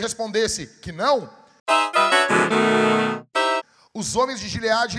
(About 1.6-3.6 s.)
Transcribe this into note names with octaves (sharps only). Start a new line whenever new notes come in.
D#4 G#4 C5 E5
G3 F4 B4 D#5 E5
D4 F#4 B4 C#5 E5
F#2 B2 D3 E3 F3 G#3
B2 D#3 A3
D#4 E4 G4 C5 E5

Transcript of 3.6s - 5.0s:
os homens de Gileade